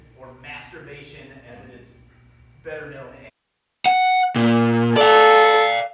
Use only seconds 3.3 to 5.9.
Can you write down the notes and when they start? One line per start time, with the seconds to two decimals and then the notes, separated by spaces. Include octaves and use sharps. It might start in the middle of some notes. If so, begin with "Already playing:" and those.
3.86 F#5
4.36 A#2
4.96 A4 D5 F5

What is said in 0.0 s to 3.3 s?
or masturbation, as it is better known